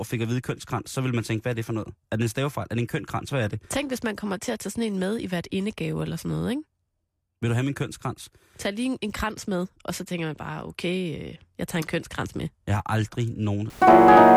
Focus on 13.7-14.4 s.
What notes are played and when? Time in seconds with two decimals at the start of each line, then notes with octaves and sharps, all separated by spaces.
13.82 F#4
13.87 A#2 F#3 E4 G#4
14.08 G#4
14.17 D#4 F#4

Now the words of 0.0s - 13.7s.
og fik at vide kønskrans, så ville man tænke, hvad er det for noget? Er det en stavefejl? Er det en kønkrans? Hvad er det? Tænk, hvis man kommer til at tage sådan en med i hvert indegave eller sådan noget, ikke? Vil du have min kønskrans? Tag lige en, en krans med, og så tænker man bare, okay, øh, jeg tager en kønskrans med. Jeg har aldrig nogen...